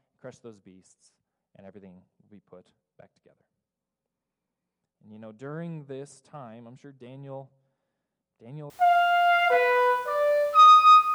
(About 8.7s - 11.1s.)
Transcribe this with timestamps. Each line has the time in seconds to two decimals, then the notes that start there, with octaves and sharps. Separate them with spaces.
8.81 F5
9.49 B4
10.07 D5
10.55 D#6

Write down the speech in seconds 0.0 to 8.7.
crush those beasts, and everything will be put back together. And you know, during this time, I'm sure Daniel Daniel